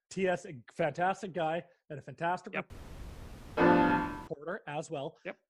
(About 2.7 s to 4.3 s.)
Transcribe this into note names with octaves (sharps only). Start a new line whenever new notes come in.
A1 G2 F3 B3 D4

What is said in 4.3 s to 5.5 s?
reporter as well. Yep.